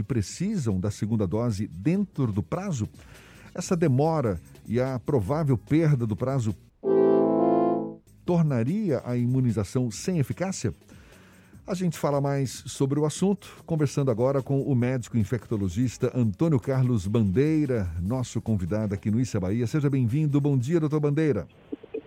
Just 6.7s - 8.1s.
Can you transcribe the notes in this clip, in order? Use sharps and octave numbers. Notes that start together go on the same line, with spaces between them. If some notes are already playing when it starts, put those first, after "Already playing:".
A2 E3 A3 C4 G4
F4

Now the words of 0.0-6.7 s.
precisam da segunda dose dentro do prazo? Essa demora e a provável perda do prazo